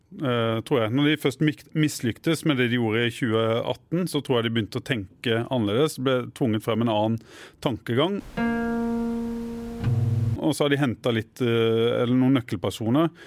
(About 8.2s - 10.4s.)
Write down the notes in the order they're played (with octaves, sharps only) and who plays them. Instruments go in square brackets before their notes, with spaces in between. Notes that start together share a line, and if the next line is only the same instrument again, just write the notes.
[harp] A#3
[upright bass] G#2 B2